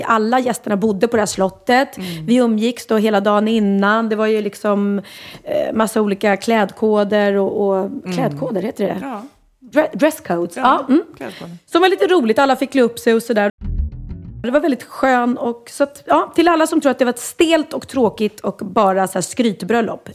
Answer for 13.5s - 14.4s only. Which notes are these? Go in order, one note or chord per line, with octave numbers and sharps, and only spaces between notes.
E1 G3
D2
E1 D3
F#2 E3
B1 A#2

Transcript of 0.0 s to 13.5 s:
alla gästerna bodde på det här slottet. Vi umgicks då hela dagen innan. Det var ju liksom eh, massa olika klädkoder och, och klädkoder, heter det? Ja. Dre- Dresscodes. Ja. mm. klädkoder. Som var lite roligt, alla fick klä upp sig och sådär.